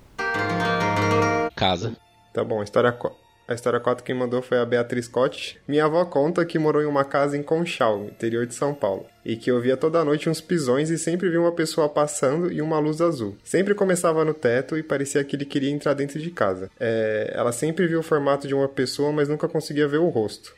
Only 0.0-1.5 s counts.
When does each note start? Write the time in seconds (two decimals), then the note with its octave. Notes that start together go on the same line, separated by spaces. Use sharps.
0.18 A#3 G4
0.34 G#2 F4
0.49 F3
0.60 A#3 D#4
0.80 G#2 A#4
0.96 G#2
1.02 A#4
1.11 A#3
1.22 A#4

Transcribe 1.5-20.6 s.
casa. Tá bom, história 4. A história 4 quem mandou foi a Beatriz Scott. Minha avó conta que morou em uma casa em Conchal, interior de São Paulo, e que ouvia toda noite uns pisões e sempre via uma pessoa passando e uma luz azul. Sempre começava no teto e parecia que ele queria entrar dentro de casa. É, ela sempre viu o formato de uma pessoa, mas nunca conseguia ver o rosto.